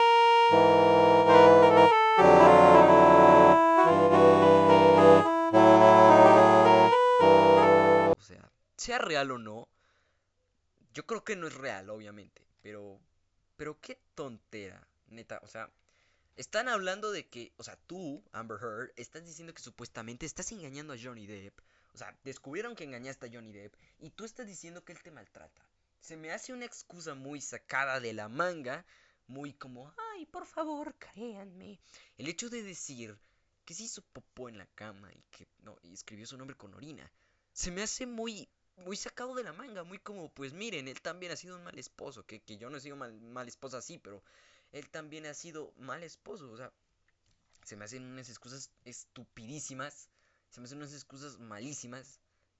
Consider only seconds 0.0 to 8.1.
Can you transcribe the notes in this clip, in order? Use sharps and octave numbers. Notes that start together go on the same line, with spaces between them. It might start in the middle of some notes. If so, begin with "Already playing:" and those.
Already playing: A#4
G#2 E3
C5
B4
A#4
A4
A#4
A4
F2 D3 F#3 G4
E4
F4
E4
D#4
E4
F#4
G2 E3 F4
F#4
B4
A#4
G#4
E4
A2 F#3 E4
E4
D#4
G4
G#4
A#4
B4
G2 E3 A#4
G#4
A4